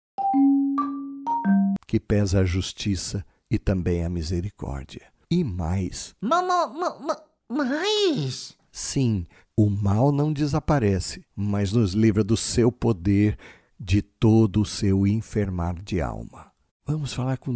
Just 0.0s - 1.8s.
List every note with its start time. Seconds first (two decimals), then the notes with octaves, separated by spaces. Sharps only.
0.18 G5
0.34 C#4
0.78 D6
1.27 A#5
1.45 G3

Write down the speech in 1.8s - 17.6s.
que pesa a justiça e também a misericórdia. E mais. mais? Sim, o mal não desaparece, mas nos livra do seu poder, de todo o seu enfermar de alma. Vamos falar com